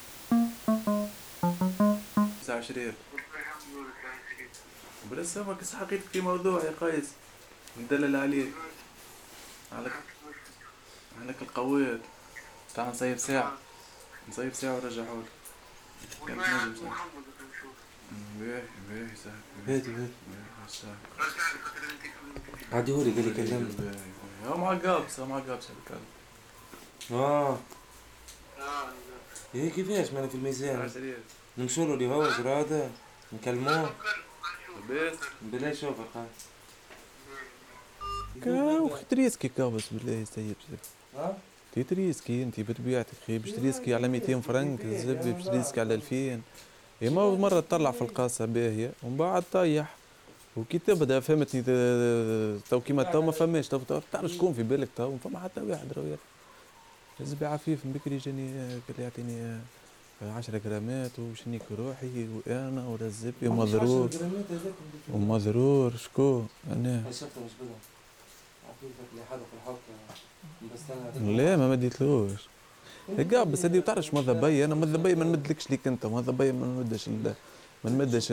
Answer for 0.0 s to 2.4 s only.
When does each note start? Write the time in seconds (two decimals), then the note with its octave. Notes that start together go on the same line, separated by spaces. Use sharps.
0.32 A#3
0.68 A3
0.87 G#3
1.43 F3
1.61 F#3
1.80 G#3
2.17 G#3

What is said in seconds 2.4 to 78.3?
ساعة شرير بس ما كنت حقيقتك في موضوع يا قايس. مدلل عليك. عليك. عليك القويت تعال نصيب ساعة. نصيب ساعة ونرجعهولك كان باهي باهي ساعة هاتي هاتي. باهي ساعة عديهولي قال لي كلمني. باهي باهي هو مع قابس هو مع قابس الكلام آه. إيه كيفاش؟ ماني في الميزان. نمشوا له اللي هو جرادة نكلموه بلاش شوف القاعد كاو تريسكي كابس بالله سيب ها؟ تي تريسكي انت بطبيعتك خي باش تريسكي على 200 فرنك الزبي باش تريسكي على 2000 اما مرة تطلع في القاصة باهية ومن بعد طيح. وكي تبدا فهمتني ت- تو كيما تو ما فماش تو تعرف شكون في بالك تو؟ ما فما حتى واحد رويا الزبي عفيف من بكري جاني قال لي يعطيني 10 جرامات وشنيك روحي وأنا ولا الزبي ومضرور ومضرور شكون أنا. شفته مش عفيفك اللي الحوض بس أنا لا ما مديتلوش هكا بس هذه بتعرفش ماذا بي أنا ماذا بي ما نمدلكش ليك أنت. ماذا بي ما نمدش ال- ما نمدش